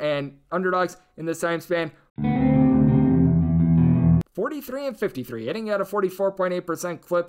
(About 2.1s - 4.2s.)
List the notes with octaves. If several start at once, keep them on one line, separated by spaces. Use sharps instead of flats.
D2
B3
D2 C4
C3
D2
C3
E2
E2
E2
E2
B2
E2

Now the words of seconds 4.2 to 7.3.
43 and 53, hitting at a 44.8% clip.